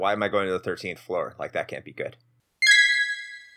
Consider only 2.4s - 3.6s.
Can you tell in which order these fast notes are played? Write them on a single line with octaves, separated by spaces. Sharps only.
C7 G#6 B6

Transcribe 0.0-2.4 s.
Why am I going to the thirteenth floor? Like that can't be good.